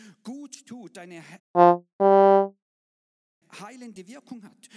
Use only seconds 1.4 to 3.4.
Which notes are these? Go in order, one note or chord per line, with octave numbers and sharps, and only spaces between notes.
F3
G3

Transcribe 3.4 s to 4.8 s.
heilende Wirkung hat.